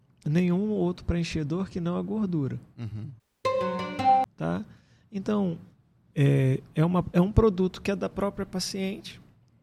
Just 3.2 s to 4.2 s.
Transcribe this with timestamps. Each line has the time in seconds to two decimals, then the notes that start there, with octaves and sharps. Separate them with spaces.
3.45 C5
3.61 F#3
3.79 D4
3.99 C4